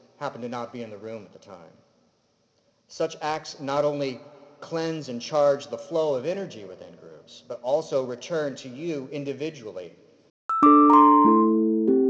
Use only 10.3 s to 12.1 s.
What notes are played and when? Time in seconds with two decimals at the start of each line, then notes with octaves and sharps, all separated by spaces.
10.49 E6
10.62 D4 A4 D6
10.90 A#5
10.93 C6
11.24 A3 E4 A4
11.88 C4 G4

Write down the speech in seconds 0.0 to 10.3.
happen to not be in the room at the time. Such acts not only cleanse and charge the flow of energy within groups, but also return to you individually,